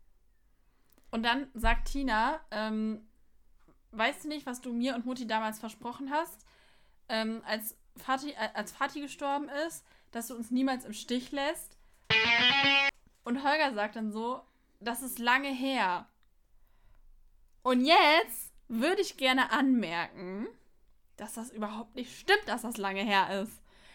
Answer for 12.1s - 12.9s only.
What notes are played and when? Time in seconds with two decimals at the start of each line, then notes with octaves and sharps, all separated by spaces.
12.11 A3
12.25 A#3
12.38 B3
12.51 C#4
12.64 C#4